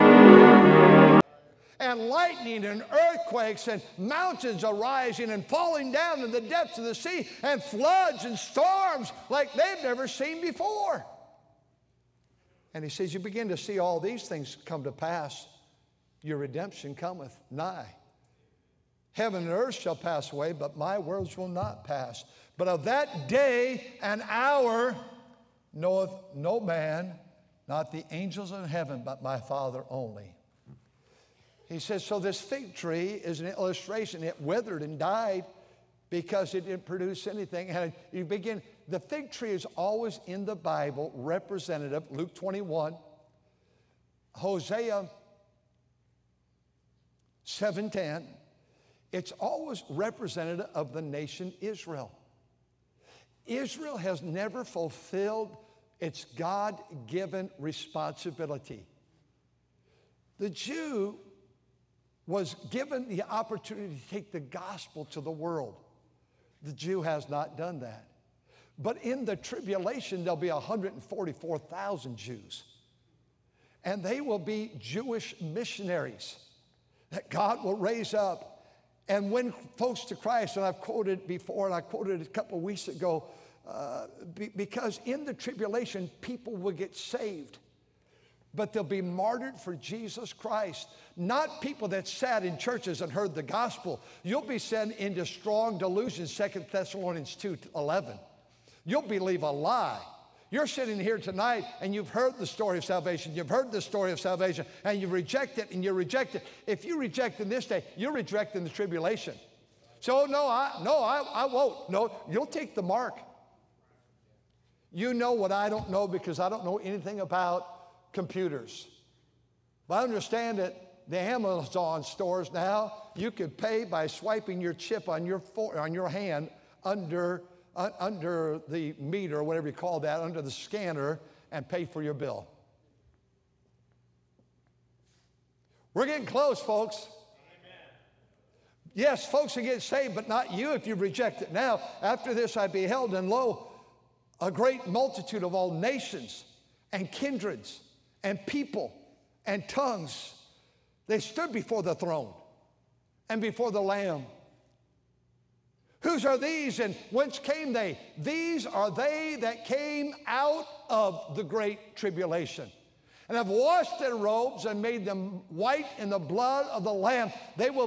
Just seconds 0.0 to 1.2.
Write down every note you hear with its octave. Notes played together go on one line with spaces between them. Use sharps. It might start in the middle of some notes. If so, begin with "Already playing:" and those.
Already playing: D#3 G#3 B3 D4
F#4
D#3 G3 A#3 C#4